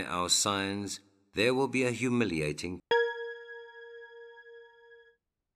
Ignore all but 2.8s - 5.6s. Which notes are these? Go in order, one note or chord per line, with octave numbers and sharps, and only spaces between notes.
A#4 G#6